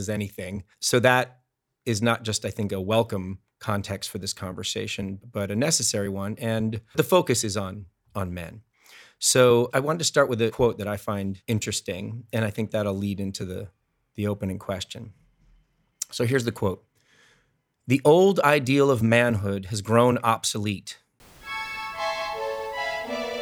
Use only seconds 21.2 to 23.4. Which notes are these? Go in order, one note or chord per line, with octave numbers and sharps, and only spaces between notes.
A5 C#6 E6 G#6 C#7
E5 G#5 A5 C6 C#6
A4 C#5 A5
E5 F5 G#5 B5
A#3 B3 D5 E5